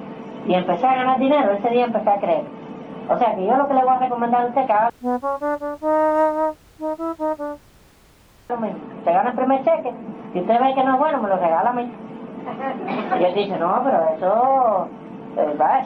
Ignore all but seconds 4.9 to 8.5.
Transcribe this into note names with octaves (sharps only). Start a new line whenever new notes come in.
B3
C#4
D4
D4
D#4
D#4
E4
D#4
D4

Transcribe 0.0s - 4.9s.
y empecé a ganar dinero, ese día empecé a creer. O sea que yo lo que le voy a recomendar a usted es que haga